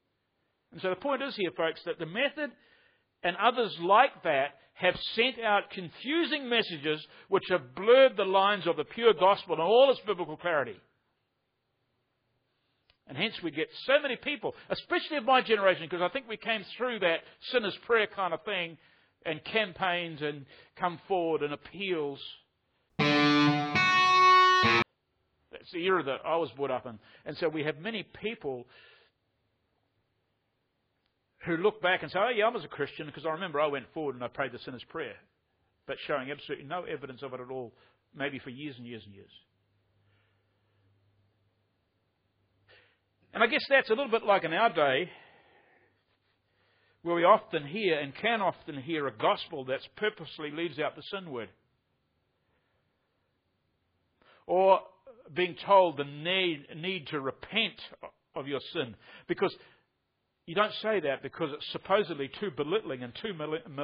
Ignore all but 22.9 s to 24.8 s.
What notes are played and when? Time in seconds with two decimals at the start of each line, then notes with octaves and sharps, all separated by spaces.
23.00 D3
23.76 F#4
24.64 A#2